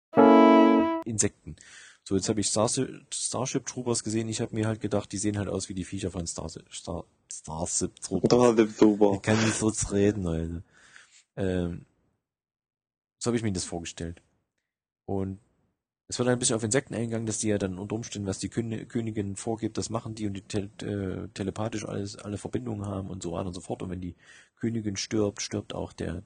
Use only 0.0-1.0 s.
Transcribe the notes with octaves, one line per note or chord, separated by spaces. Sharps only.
A#3 C#4 E4 A4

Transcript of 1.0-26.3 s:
Insekten. So, jetzt habe ich Starship, Starship Troopers gesehen, ich habe mir halt gedacht, die sehen halt aus wie die Viecher von Starship, Star, Starship Troopers. Wird super. Ich kann nicht so reden, Leute. Ähm, so habe ich mir das vorgestellt. Und es wird ein bisschen auf Insekten eingegangen, dass die ja dann unter Umständen, was die Kön Königin vorgibt, das machen die und die tel äh, telepathisch alles, alle Verbindungen haben und so weiter und so fort. Und wenn die Königin stirbt, stirbt auch der,